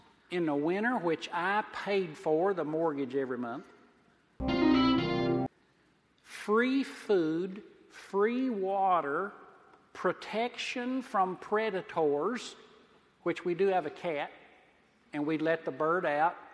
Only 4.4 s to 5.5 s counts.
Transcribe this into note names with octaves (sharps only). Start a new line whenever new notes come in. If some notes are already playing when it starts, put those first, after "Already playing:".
Already playing: C2 B2 G3 C4
F4
D#4
E4
C3 E3 G3 A#3 F4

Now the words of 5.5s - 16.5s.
free food free water, protection from predators, which we do have a cat, and we'd let the bird out.